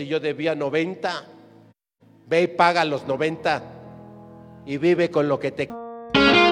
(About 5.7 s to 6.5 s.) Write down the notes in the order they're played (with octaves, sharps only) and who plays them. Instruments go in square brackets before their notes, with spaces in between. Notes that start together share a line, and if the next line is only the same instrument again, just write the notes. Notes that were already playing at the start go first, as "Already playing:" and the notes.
Already playing: [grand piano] A#3
[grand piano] G#3 [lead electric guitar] C#4
[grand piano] A#3
[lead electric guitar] F4